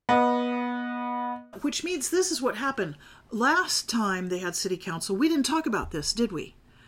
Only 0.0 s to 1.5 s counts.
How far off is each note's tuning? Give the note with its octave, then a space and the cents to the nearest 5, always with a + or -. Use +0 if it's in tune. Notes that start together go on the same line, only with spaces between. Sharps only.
B3 -20 D#5 -5